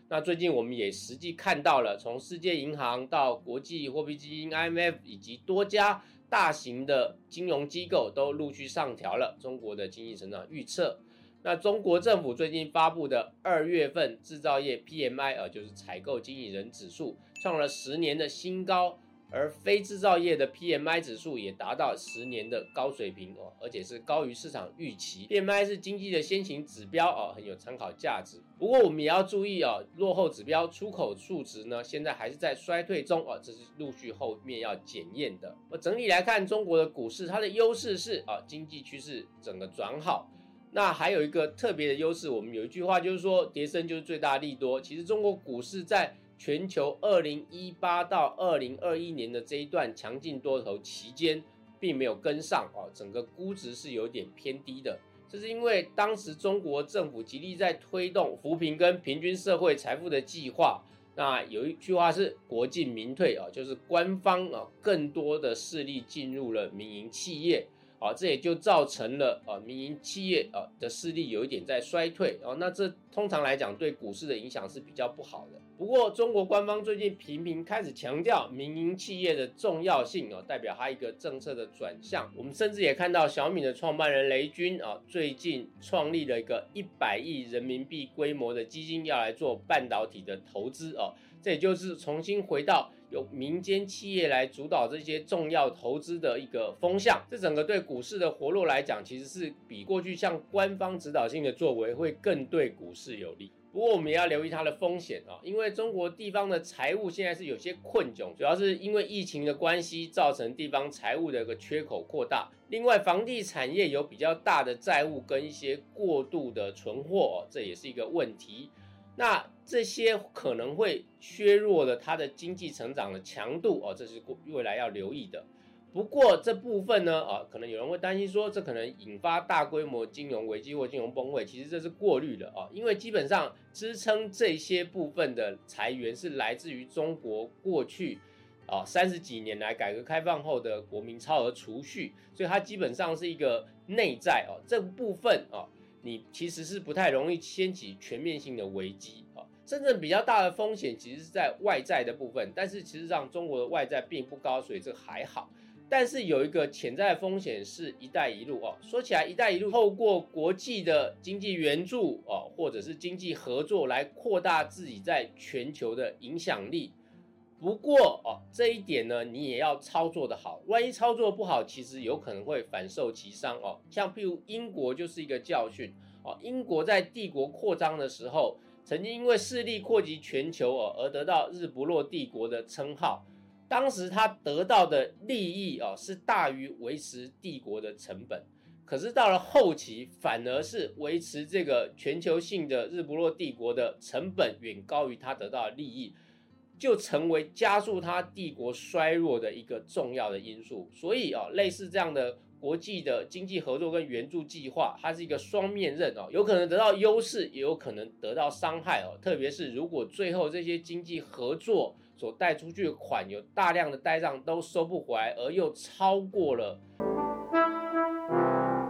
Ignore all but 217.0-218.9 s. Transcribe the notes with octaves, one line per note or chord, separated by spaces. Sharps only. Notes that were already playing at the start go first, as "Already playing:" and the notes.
Already playing: A1 A2 G3
D4
E4
E4
C2 C3 E3 F4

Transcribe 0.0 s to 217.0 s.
那最近我们也实际看到了，从世界银行到国际货币基金 IMF 以及多家大型的金融机构都陆续上调了中国的经济成长预测。那中国政府最近发布的二月份制造业 PMI 啊，就是采购经理人指数，创了十年的新高，而非制造业的 PMI 指数也达到十年的高水平哦，而且是高于市场预期。PMI 是经济的先行指标哦，很有参考价值。不过我们也要注意哦，落后指标出口数值呢，现在还是在衰退中哦，这是陆续后面要检验的。我整体来看，中国的股市它的优势是啊，经济趋势整个转好。那还有一个特别的优势，我们有一句话就是说，跌升就是最大利多。其实中国股市在全球二零一八到二零二一年的这一段强劲多头期间，并没有跟上哦，整个估值是有点偏低的。这是因为当时中国政府极力在推动扶贫跟平均社会财富的计划。那有一句话是“国进民退”啊，就是官方啊更多的势力进入了民营企业。啊，这也就造成了啊，民营企业啊的势力有一点在衰退啊，那这通常来讲对股市的影响是比较不好的。不过，中国官方最近频频开始强调民营企业的重要性啊，代表它一个政策的转向。我们甚至也看到小米的创办人雷军啊，最近创立了一个一百亿人民币规模的基金，要来做半导体的投资啊，这也就是重新回到。由民间企业来主导这些重要投资的一个风向，这整个对股市的活络来讲，其实是比过去像官方指导性的作为会更对股市有利。不过我们也要留意它的风险啊，因为中国地方的财务现在是有些困窘，主要是因为疫情的关系，造成地方财务的一个缺口扩大。另外，房地产业有比较大的债务跟一些过度的存货，这也是一个问题。那这些可能会削弱了它的经济成长的强度哦，这是未来要留意的。不过这部分呢，啊，可能有人会担心说，这可能引发大规模金融危机或金融崩溃。其实这是过滤的啊，因为基本上支撑这些部分的财源是来自于中国过去啊三十几年来改革开放后的国民超额储蓄，所以它基本上是一个内在哦，这部分啊。你其实是不太容易掀起全面性的危机啊，真正比较大的风险其实是在外债的部分，但是其实上中国的外债并不高，所以这还好。但是有一个潜在风险是一带一路哦，说起来一带一路透过国际的经济援助哦，或者是经济合作来扩大自己在全球的影响力。不过哦，这一点呢，你也要操作的好。万一操作不好，其实有可能会反受其伤哦。像譬如英国就是一个教训哦。英国在帝国扩张的时候，曾经因为势力扩及全球哦，而得到“日不落帝国”的称号。当时他得到的利益哦，是大于维持帝国的成本。可是到了后期，反而是维持这个全球性的“日不落帝国”的成本远高于他得到的利益。就成为加速他帝国衰弱的一个重要的因素，所以啊，类似这样的国际的经济合作跟援助计划，它是一个双面刃哦，有可能得到优势，也有可能得到伤害哦。特别是如果最后这些经济合作所贷出去的款有大量的呆账都收不回来，而又超过了